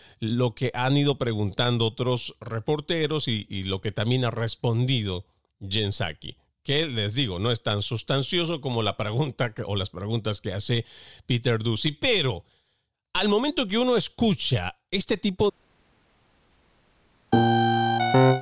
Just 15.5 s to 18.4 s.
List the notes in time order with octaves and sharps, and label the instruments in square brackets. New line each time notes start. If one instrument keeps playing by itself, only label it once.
[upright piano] A#2 [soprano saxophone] G5
[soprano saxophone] F#5
[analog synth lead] C3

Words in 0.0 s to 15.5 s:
lo que han ido preguntando otros reporteros y, lo que también ha respondido Jensaki que les digo, no es tan sustancioso como la pregunta o las preguntas que hace Peter Ducey, pero al momento que uno escucha este tipo